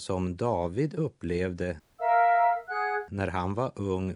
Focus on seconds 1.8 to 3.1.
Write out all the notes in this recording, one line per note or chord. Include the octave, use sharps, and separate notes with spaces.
A#4 E5 F5 E6
G#4 F#5 F#6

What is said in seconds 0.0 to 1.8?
som David upplevde